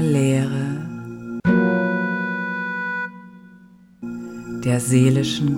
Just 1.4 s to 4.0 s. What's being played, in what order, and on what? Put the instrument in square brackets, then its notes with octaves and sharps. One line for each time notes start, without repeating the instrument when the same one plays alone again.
[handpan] F3 F#3 A#3 [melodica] B4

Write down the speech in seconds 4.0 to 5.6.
der seelischen